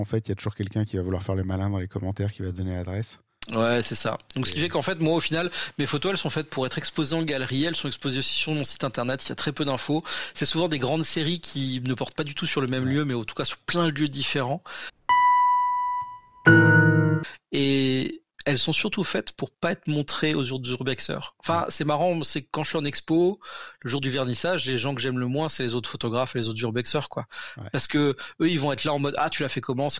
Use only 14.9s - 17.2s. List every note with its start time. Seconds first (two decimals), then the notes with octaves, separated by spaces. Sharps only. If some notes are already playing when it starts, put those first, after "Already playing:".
15.09 B5
16.46 A2 D#3 E3 A#4 F#6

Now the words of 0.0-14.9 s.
fait il y a toujours quelqu'un qui va vouloir faire le malin dans les commentaires qui va donner l'adresse Ouais, c'est ça. Donc ce qui fait qu'en fait, moi au final, mes photos elles sont faites pour être exposées en galerie, elles sont exposées aussi sur mon site internet, il y a très peu d'infos. C'est souvent des grandes séries qui ne portent pas du tout sur le même lieu, mais en tout cas sur plein de lieux différents.